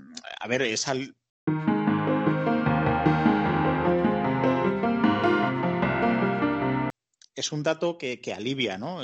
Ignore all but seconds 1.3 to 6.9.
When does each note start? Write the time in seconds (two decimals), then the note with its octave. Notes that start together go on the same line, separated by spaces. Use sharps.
1.47 D#3
1.67 G#3
1.87 G#2
2.07 C4
2.26 D#3
2.46 A#3
2.66 D#2
2.86 D#2
3.06 D#3
3.25 G#3
3.45 F2
3.65 C4
3.85 F3
4.04 G#3
4.24 C3
4.44 C4
4.64 G3
4.83 A#3
5.04 G#2
5.23 F4
5.42 C3
5.63 F3
5.82 C2
6.02 A#3
6.22 G3
6.42 D4
6.62 C3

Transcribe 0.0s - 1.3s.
a ver, es,